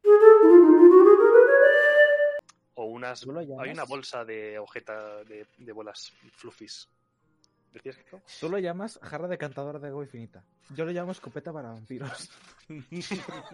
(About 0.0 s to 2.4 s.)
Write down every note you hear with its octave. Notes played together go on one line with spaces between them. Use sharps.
G#4
A4
E4
F4
D#4
F4
F#4
G4
G#4
A#4
B4
C#5
D5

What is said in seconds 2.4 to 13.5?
O unas, hay una bolsa de objetas de, de bolas fluffies. ¿Decías que no? Tú lo llamas jarra de cantadora de agua infinita. Yo lo llamo escopeta para vampiros.